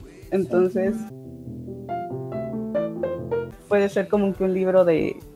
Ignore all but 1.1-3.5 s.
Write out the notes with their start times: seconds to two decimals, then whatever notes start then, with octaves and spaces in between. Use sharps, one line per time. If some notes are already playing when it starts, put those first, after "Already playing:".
Already playing: C3
1.24 E2
1.45 E1
1.67 G3
1.89 F3 F5
2.10 C3
2.32 D2 E5
2.53 A3
2.74 E3 D5
2.96 F2
3.03 C5
3.17 F1
3.31 A#4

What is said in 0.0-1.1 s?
Entonces